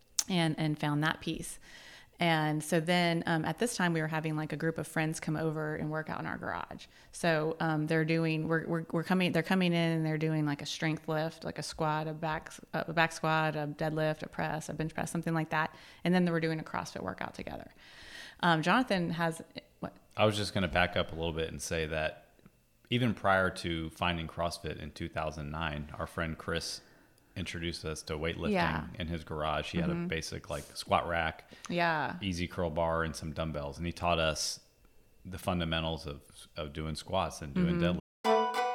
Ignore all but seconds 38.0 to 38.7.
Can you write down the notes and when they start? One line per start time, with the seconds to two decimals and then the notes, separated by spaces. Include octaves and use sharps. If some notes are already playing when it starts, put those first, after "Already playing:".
38.24 A3 B4 F#5 B5 D6
38.54 B4 F#5 B5 D6